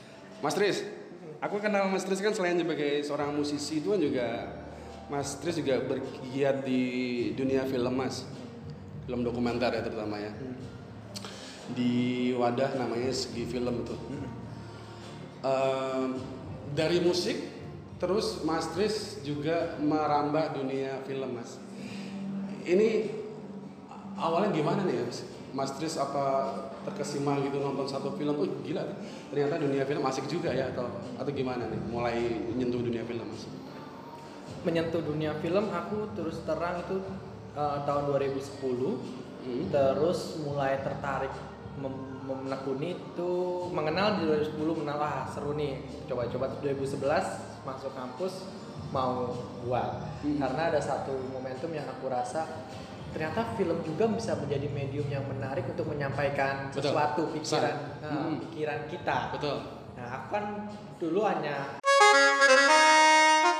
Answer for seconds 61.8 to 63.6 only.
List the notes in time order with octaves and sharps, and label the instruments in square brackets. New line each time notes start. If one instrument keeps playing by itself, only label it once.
[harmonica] C#5
G#4
C#4
C#4
C4
C#4
D#4
F4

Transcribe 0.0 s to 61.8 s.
Mas Tris, aku kenal Mas Tris kan selain sebagai seorang musisi itu kan juga Mas Tris juga bergiat di dunia film Mas, film dokumenter ya terutama ya. Di wadah namanya Segi Film tuh. Ehm, dari musik terus Mas Tris juga merambah dunia film Mas. Ini awalnya gimana nih Mas? Mas Tris apa terkesima gitu nonton satu film, oh gila ternyata dunia film asik juga ya atau atau gimana nih mulai nyentuh dunia film Mas? menyentuh dunia film aku terus terang itu eh, tahun 2010 Hmm. terus mulai tertarik menekuni itu mengenal di 2010 mengenal ah seru nih coba-coba 2011 masuk kampus mau buat Hmm. karena ada satu momentum yang aku rasa ternyata film juga bisa menjadi medium yang menarik untuk menyampaikan Betul. sesuatu pikiran Hmm. pikiran kita Betul. Nah, aku kan dulu hanya